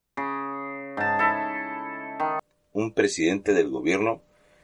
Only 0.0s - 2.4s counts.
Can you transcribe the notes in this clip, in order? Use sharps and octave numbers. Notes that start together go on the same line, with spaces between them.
C#3
G#2 A5
E4 A4
D#3